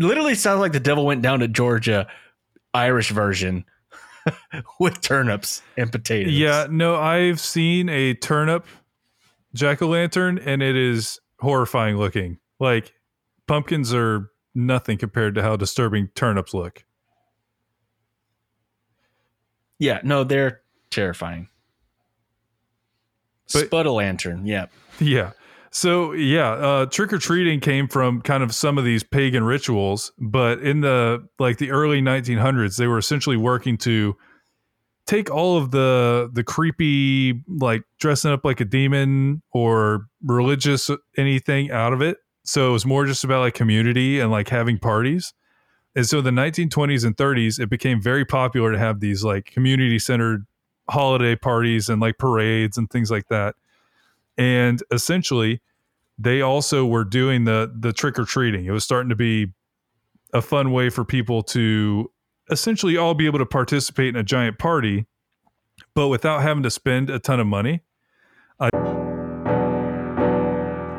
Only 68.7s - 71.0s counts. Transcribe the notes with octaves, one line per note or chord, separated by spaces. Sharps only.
E2 B2 F#3 B3 D4
E2 B2 F#3 B3 D4
E2 B2 F#3 B3 D4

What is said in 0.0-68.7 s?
literally sounds like the devil went down to Georgia, Irish version with turnips and potatoes. Yeah, no, I've seen a turnip jack o' lantern, and it is horrifying looking. Like pumpkins are nothing compared to how disturbing turnips look. Yeah, no, they're terrifying. But- Spud a lantern, yeah. Yeah. So yeah, uh, trick or treating came from kind of some of these pagan rituals, but in the like the early 1900s, they were essentially working to take all of the the creepy like dressing up like a demon or religious anything out of it. So it was more just about like community and like having parties. And so the 1920s and 30s, it became very popular to have these like community centered holiday parties and like parades and things like that and essentially they also were doing the the trick or treating. It was starting to be a fun way for people to essentially all be able to participate in a giant party, but without having to spend a ton of money. I